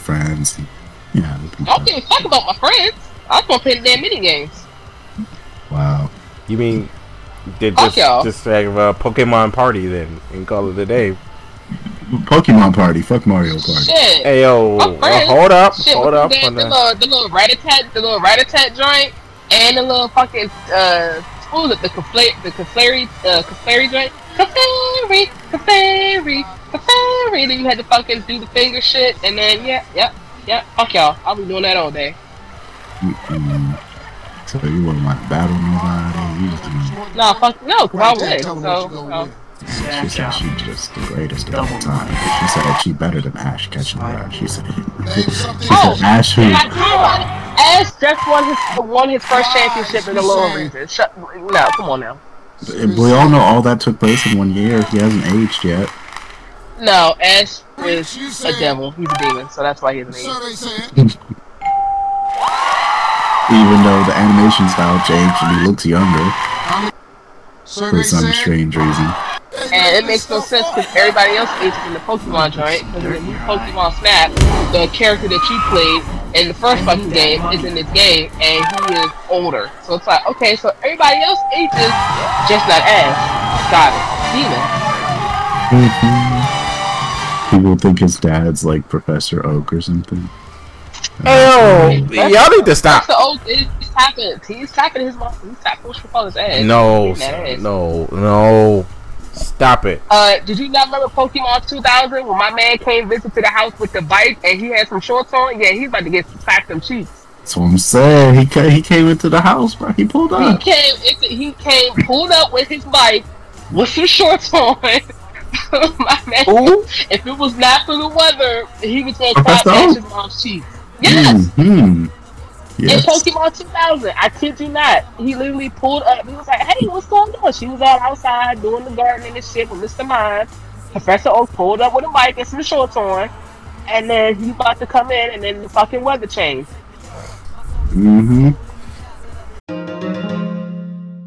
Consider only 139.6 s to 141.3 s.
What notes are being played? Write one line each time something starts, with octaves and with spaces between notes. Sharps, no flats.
F3 D#4
F3 D#4
F#3 D#4
F3
G#3
F3